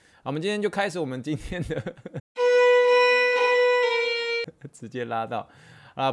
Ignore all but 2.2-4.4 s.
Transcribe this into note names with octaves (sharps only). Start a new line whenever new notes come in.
B4
B4
B4
A#4